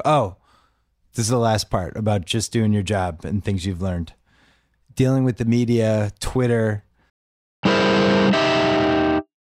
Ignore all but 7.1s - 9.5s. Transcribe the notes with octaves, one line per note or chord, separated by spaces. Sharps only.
G3 E4 G#4 A#4 C5 E5
D#4 G4 E5